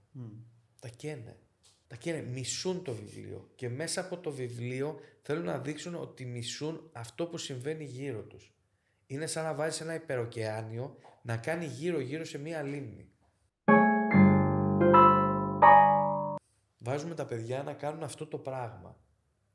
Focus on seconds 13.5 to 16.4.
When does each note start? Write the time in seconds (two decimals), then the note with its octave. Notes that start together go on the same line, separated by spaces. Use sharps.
13.68 A3 G#4 C#5
14.11 G1 A6 C7
14.81 F4 C5
14.93 B5 C6 E6 A6
15.62 D5 G#5 A#5 B5 C#6 D#6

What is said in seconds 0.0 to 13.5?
Mm. Τα καίνε. Τα καίνε. Μισούν το βιβλίο. Και μέσα από το βιβλίο θέλουν να δείξουν ότι μισούν αυτό που συμβαίνει γύρω τους είναι σαν να βάζεις ένα υπεροκεάνιο να κάνει γύρω-γύρω σε μία λίμνη.